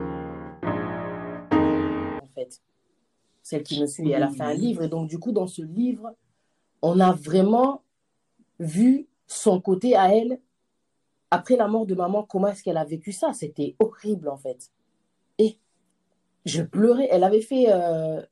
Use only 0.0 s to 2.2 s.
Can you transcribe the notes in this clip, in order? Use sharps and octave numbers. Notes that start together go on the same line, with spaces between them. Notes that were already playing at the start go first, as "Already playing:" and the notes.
Already playing: D#2 C#3 F3 A#3
A#1 G#2 F3
F#1 F2 D#3 A#3 D#4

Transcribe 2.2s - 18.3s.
en fait. Celle qui me suit, elle a fait un livre. Et donc, du coup, dans ce livre, on a vraiment vu son côté à elle. Après la mort de maman, comment est-ce qu'elle a vécu ça? C'était horrible, en fait. Et je pleurais. Elle avait fait euh,